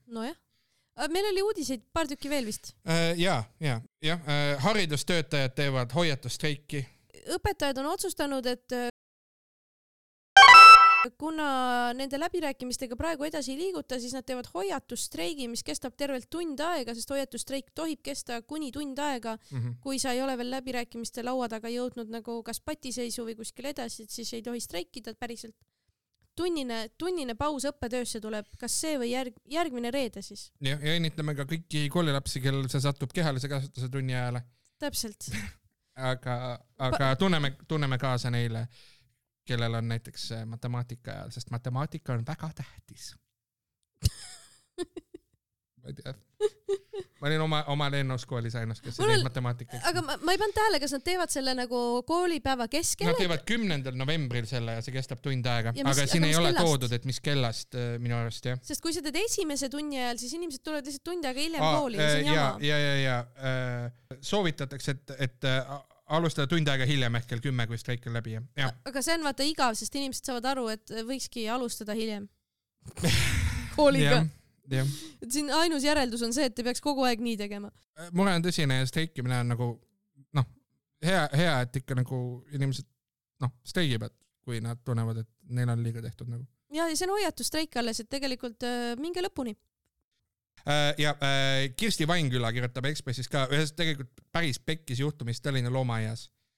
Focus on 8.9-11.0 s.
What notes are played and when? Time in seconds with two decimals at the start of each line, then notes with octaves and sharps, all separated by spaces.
10.37 G5
10.42 C#6
10.48 B5
10.54 E6